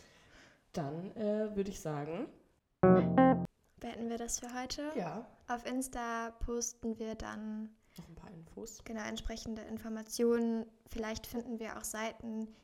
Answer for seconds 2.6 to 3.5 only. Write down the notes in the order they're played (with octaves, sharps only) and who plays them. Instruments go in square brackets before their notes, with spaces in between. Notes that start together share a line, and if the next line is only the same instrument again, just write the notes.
[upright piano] F2 C3 F3 A#3 D#4 [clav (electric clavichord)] F#3
[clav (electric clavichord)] C4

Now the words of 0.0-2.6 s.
Dann äh, würde ich sagen,